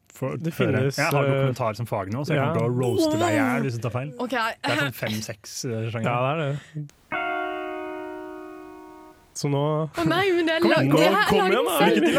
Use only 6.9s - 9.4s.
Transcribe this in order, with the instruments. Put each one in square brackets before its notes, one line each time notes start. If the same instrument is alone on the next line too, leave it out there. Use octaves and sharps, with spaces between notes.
[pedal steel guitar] D#4 F#4 F5